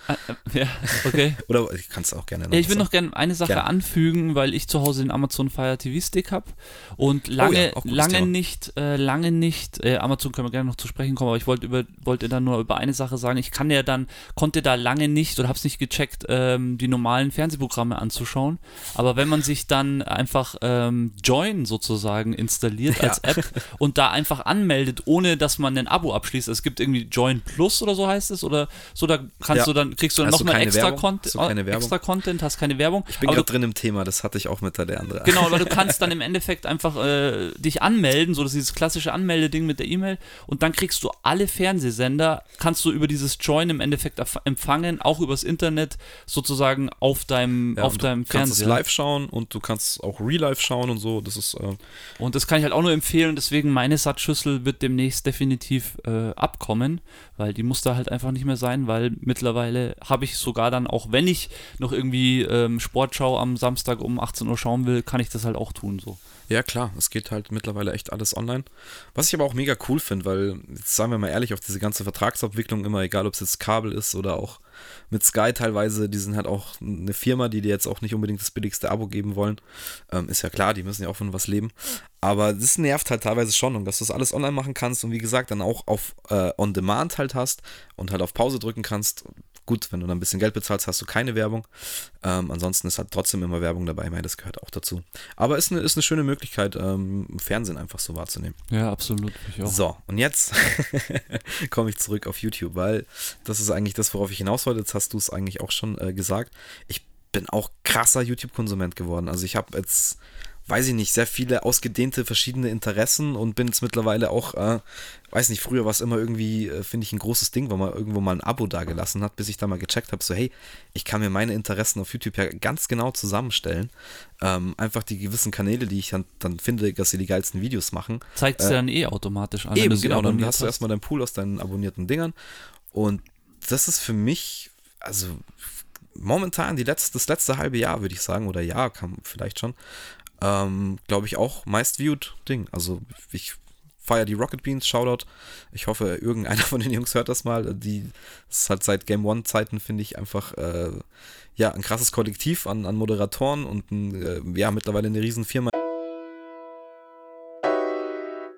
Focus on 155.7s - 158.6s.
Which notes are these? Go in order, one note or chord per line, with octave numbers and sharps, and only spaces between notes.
E4 B4
D#4 F#4 G4 B4 C#5 E5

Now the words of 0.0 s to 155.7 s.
Ah, äh, ja, okay. Oder ich kann es auch gerne noch. Ja, ich will noch gerne eine Sache gerne. anfügen, weil ich zu Hause den Amazon Fire TV Stick habe und lange, oh ja, lange nicht, äh, lange nicht, äh, Amazon können wir gerne noch zu sprechen kommen, aber ich wollte über, wollte dann nur über eine Sache sagen. Ich kann ja dann, konnte da lange nicht oder habe es nicht gecheckt, ähm, die normalen Fernsehprogramme anzuschauen. Aber wenn man sich dann einfach ähm, Join sozusagen installiert ja. als App und da einfach anmeldet, ohne dass man ein Abo abschließt. Es gibt irgendwie Join Plus oder so heißt es oder so, da kannst ja. du dann, kriegst du dann nochmal extra, Con extra Content, hast keine Werbung. Ich bin gerade drin im Thema, das hatte ich auch mit der andere. Genau, aber du kannst dann im Endeffekt einfach äh, dich anmelden, so das dieses klassische Anmeldeding mit der E-Mail und dann kriegst du alle Fernsehsender, kannst du über dieses Join im Endeffekt empfangen, auch übers Internet sozusagen auf deinem, ja, auf deinem Fernseher. Du kannst es live schauen und du kannst auch Real Life schauen und so, das ist äh und das kann ich halt auch nur empfehlen, deswegen meine Satzschüssel wird demnächst definitiv äh, abkommen, weil die muss da halt einfach nicht mehr sein, weil mittlerweile habe ich sogar dann, auch wenn ich noch irgendwie ähm, Sportschau am Samstag um 18 Uhr schauen will, kann ich das halt auch tun so. Ja, klar, es geht halt mittlerweile echt alles online. Was ich aber auch mega cool finde, weil, jetzt sagen wir mal ehrlich, auf diese ganze Vertragsabwicklung immer, egal ob es jetzt Kabel ist oder auch mit Sky teilweise, die sind halt auch eine Firma, die dir jetzt auch nicht unbedingt das billigste Abo geben wollen. Ähm, ist ja klar, die müssen ja auch von was leben. Aber das nervt halt teilweise schon und dass du das alles online machen kannst und wie gesagt dann auch auf äh, On Demand halt hast und halt auf Pause drücken kannst. Gut, wenn du dann ein bisschen Geld bezahlst, hast du keine Werbung. Ähm, ansonsten ist halt trotzdem immer Werbung dabei. Ich meine, das gehört auch dazu. Aber ist eine, ist eine schöne Möglichkeit, ähm, Fernsehen einfach so wahrzunehmen. Ja, absolut. So, und jetzt komme ich zurück auf YouTube, weil das ist eigentlich das, worauf ich hinaus wollte. Jetzt hast du es eigentlich auch schon äh, gesagt. Ich bin auch krasser YouTube-Konsument geworden. Also ich habe jetzt weiß ich nicht, sehr viele ausgedehnte verschiedene Interessen und bin jetzt mittlerweile auch, äh, weiß nicht, früher war es immer irgendwie, äh, finde ich, ein großes Ding, weil man irgendwo mal ein Abo dagelassen hat, bis ich da mal gecheckt habe, so hey, ich kann mir meine Interessen auf YouTube ja ganz genau zusammenstellen. Ähm, einfach die gewissen Kanäle, die ich dann, dann finde, dass sie die geilsten Videos machen. Zeigt es äh, dann eh automatisch an. Eben, genau, dann hast du erstmal deinen Pool aus deinen abonnierten Dingern und das ist für mich, also momentan die letzte, das letzte halbe Jahr, würde ich sagen, oder Jahr kam vielleicht schon, ähm, glaube ich, auch meist viewed Ding. Also ich feiere die Rocket Beans, Shoutout. Ich hoffe, irgendeiner von den Jungs hört das mal. Die ist halt seit Game One-Zeiten, finde ich, einfach äh, ja, ein krasses Kollektiv an, an Moderatoren und ein, äh, ja, mittlerweile eine riesen Firma